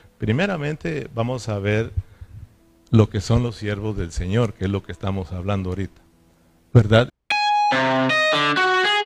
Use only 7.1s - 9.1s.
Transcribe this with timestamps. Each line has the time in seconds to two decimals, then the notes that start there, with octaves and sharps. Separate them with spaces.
7.31 G#5
7.72 C3
8.10 D#5
8.33 D3
8.57 F#4
8.84 G#4